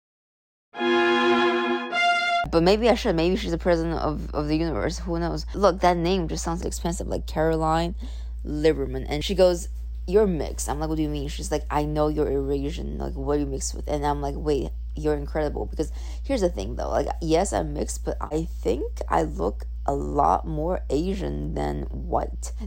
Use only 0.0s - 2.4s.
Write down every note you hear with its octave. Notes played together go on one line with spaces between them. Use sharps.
B3 F4 G#5
F5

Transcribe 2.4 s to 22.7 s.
But maybe I should. Maybe she's the president of, of the universe. Who knows? Look, that name just sounds expensive, like Caroline Liberman. And she goes, You're mixed. I'm like, What do you mean? She's like, I know you're Eurasian. Like, what are you mixed with? And I'm like, Wait, you're incredible. Because here's the thing though. Like, yes, I'm mixed, but I think I look a lot more Asian than white.